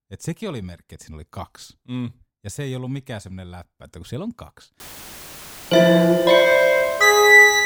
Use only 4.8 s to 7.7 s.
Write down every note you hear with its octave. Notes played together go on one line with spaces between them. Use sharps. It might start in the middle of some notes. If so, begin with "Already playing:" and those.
F3 E4 B4 C5 E5 A6
C5 D5 E5 B5 C#7
G#4 D#6 B6